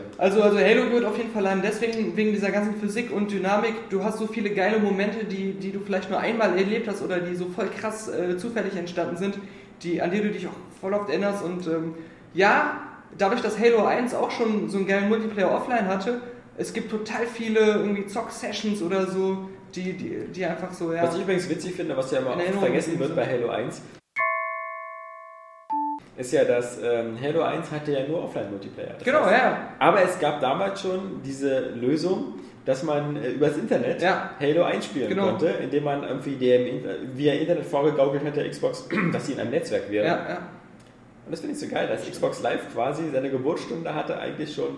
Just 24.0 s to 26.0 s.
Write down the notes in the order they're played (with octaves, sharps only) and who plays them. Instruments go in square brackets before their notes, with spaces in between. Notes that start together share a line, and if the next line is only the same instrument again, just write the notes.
[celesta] E5 C6 C#6 A6 C7 C#7
D4 A5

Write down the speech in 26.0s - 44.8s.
ist ja, dass ähm, Halo 1 hatte ja nur Offline-Multiplayer. Genau, heißt, ja. Aber es gab damals schon diese Lösung, dass man äh, übers Internet Ja. Halo 1 spielen Genau. konnte, indem man irgendwie dem, via Internet vorgegaukelt hat, der Xbox, dass sie in einem Netzwerk wäre. Ja, ja. Und das finde ich so geil, dass Xbox Live quasi seine Geburtsstunde hatte, eigentlich schon